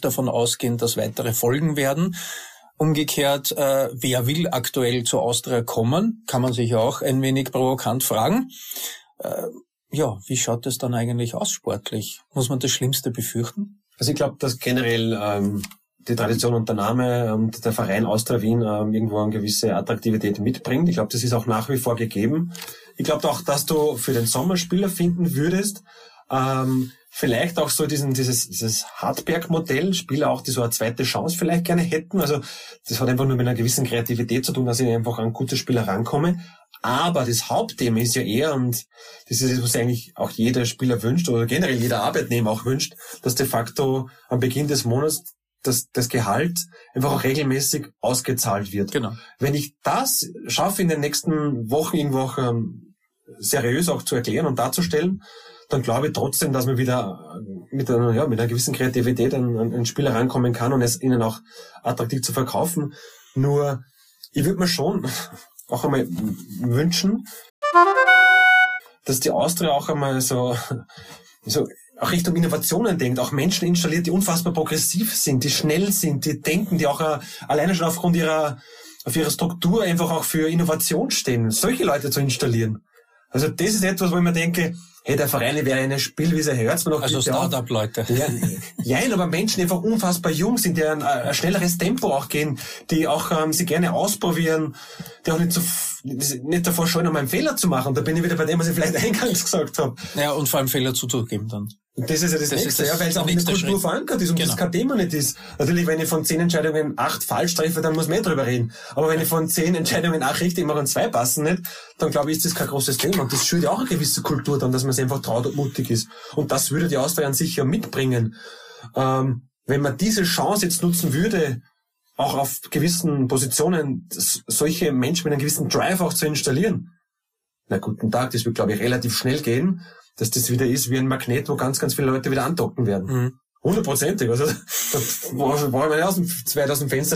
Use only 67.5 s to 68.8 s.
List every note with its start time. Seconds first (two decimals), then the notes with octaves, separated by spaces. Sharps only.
67.63 D5
67.74 F4
67.85 G4
67.96 C5
68.07 F#5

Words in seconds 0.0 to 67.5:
davon ausgehen, dass weitere folgen werden. Umgekehrt, äh, wer will aktuell zu Austria kommen, kann man sich auch ein wenig provokant fragen. Äh, ja, wie schaut es dann eigentlich aus sportlich? Muss man das Schlimmste befürchten? Also ich glaube, dass generell ähm, die Tradition und der Name und der Verein Austria Wien ähm, irgendwo eine gewisse Attraktivität mitbringt. Ich glaube, das ist auch nach wie vor gegeben. Ich glaube auch, dass du für den Sommerspieler finden würdest, ähm, vielleicht auch so diesen, dieses, dieses Hartberg-Modell, Spieler auch, die so eine zweite Chance vielleicht gerne hätten. Also das hat einfach nur mit einer gewissen Kreativität zu tun, dass ich einfach an gute Spieler rankomme. Aber das Hauptthema ist ja eher, und das ist es, was eigentlich auch jeder Spieler wünscht oder generell jeder Arbeitnehmer auch wünscht, dass de facto am Beginn des Monats das, das Gehalt einfach auch regelmäßig ausgezahlt wird. Genau. Wenn ich das schaffe, in den nächsten Wochen irgendwo auch ähm, seriös auch zu erklären und darzustellen, dann glaube ich trotzdem, dass man wieder mit einer, ja, mit einer gewissen Kreativität an, an einen Spieler rankommen kann und es ihnen auch attraktiv zu verkaufen. Nur, ich würde mir schon auch einmal wünschen,